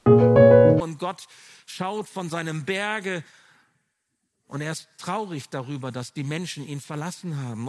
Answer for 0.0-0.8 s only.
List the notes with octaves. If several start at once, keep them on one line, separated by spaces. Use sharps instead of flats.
A#2 G#4
B4
A#2 C#5
B4
D#3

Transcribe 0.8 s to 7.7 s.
und Gott schaut von seinem Berge und er ist traurig darüber, dass die Menschen ihn verlassen haben.